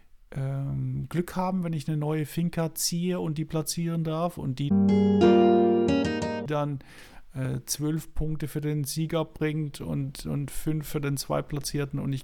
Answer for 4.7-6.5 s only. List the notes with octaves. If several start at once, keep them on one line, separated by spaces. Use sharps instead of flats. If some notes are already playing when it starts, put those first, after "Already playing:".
Already playing: G2 G3 A#3
G#4
G#2 G3 A#3 F4
C#4
D#4
D#4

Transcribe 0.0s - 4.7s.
ähm, Glück haben, wenn ich eine neue Finca ziehe und die platzieren darf und die